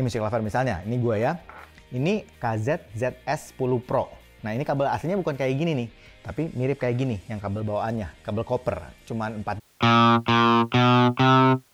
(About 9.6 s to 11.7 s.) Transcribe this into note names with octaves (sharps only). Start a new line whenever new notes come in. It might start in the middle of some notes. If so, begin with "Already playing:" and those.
A#2
A#2
B2
C3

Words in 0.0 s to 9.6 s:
music lover misalnya, ini gue ya. Ini KZ ZS 10 Pro. Nah, ini kabel aslinya bukan kayak gini nih, tapi mirip kayak gini yang kabel bawaannya, kabel copper, cuman 4